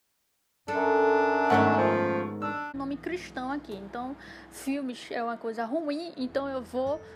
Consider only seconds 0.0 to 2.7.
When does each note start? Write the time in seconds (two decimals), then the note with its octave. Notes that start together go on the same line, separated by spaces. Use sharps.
0.68 F#2 D4 A4
1.50 G#2 D#3 A3 B3 C#4 F#5
1.78 F3
2.42 D4 E6